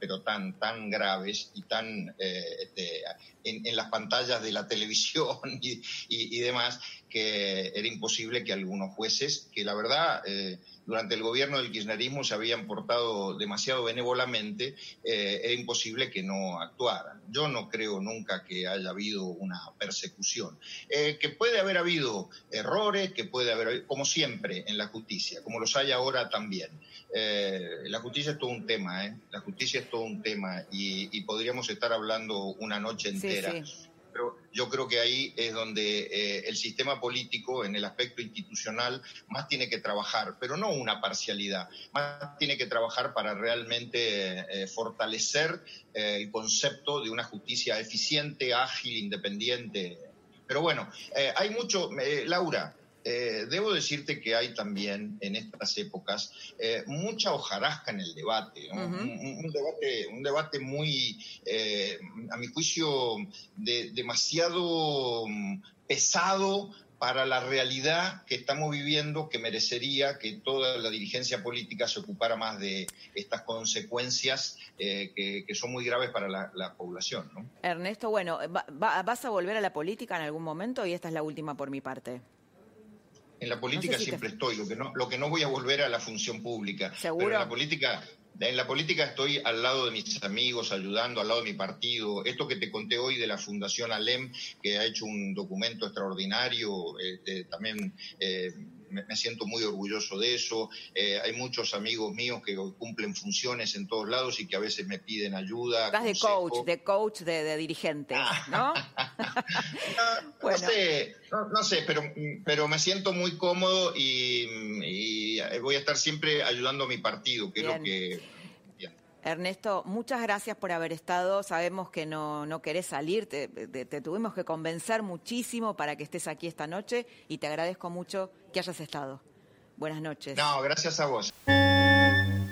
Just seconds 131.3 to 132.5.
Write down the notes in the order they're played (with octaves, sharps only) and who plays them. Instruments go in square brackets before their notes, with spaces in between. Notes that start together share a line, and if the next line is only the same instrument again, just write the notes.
[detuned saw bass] G2 [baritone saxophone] C#4 [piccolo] A6